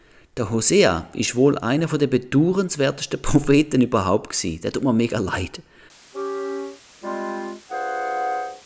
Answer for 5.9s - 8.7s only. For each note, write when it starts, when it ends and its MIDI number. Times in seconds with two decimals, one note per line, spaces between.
6.15 6.71 61
6.15 6.71 67
7.03 7.52 55
7.03 7.52 56
7.03 7.52 60
7.03 7.52 65
7.71 8.56 43
7.71 8.56 65
7.71 8.56 68
7.71 8.56 72
7.71 8.56 78